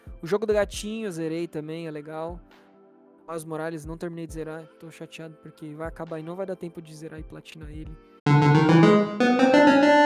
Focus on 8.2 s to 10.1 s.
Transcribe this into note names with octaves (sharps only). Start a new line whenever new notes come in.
D3
D3
D#3
E3
G#3
B3
C4
D4
C#4
D4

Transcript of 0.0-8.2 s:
O jogo do gatinho eu zerei também, é legal. Miles Morales não terminei de zerar, tô chateado porque vai acabar e não vai dar tempo de zerar e platinar ele.